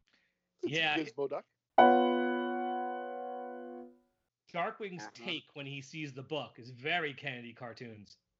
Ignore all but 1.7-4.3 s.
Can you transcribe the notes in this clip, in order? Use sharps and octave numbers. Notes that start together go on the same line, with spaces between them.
B3 F4 C#5 F#5 B5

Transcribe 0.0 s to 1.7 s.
yeah, Gizmo Duck.